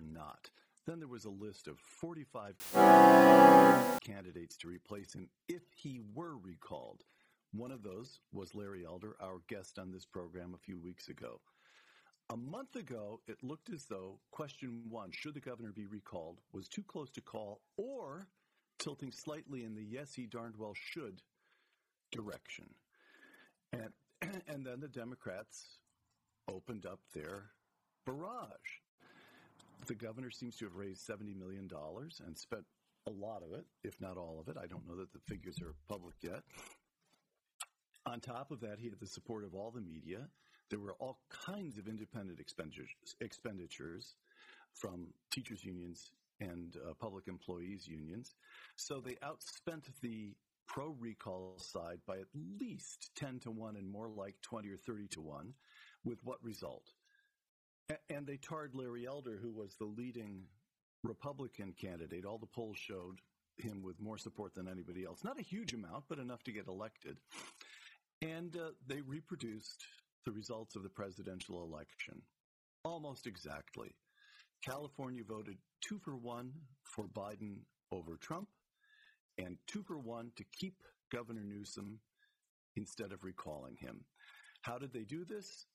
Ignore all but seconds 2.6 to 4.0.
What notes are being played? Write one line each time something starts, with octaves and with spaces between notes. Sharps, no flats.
C3 E3 G3 B3 C#4